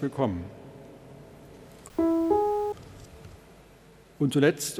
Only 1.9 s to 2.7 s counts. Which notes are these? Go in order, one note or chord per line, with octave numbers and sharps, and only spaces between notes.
E4
G#4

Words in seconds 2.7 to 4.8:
Und zuletzt